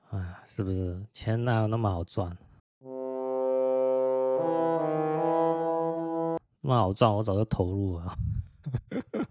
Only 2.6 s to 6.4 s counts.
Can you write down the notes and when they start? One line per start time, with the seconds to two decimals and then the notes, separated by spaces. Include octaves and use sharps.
2.84 C3
4.39 E3
4.77 D#3
5.17 E3
5.55 E3
5.93 E3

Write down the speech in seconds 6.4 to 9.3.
那么好赚，我早就投入了。